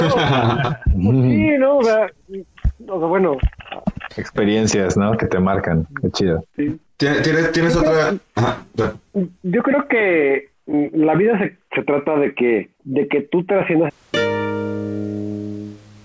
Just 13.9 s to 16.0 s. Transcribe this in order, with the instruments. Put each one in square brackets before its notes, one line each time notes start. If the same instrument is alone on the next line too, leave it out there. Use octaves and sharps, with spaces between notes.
[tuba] G#2 [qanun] A#4 D5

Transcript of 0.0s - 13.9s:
no? Pues sí, ¿no? O sea, o sea, bueno, Experiencias, ¿no? Que te marcan. Qué chido. ¿Tienes, tienes, tienes otra? Ajá. yo creo que mm, la vida se, se trata de que, de que tú trasciendas